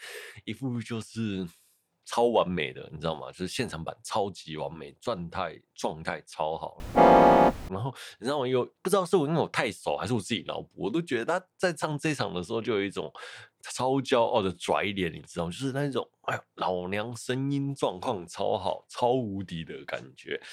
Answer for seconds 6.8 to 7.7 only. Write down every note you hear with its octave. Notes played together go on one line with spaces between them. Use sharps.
E3 F3 G3 A#3 B3 C#4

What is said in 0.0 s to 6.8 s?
一副就是超完美的，你知道吗？就是现场版超级完美，状态状态超好。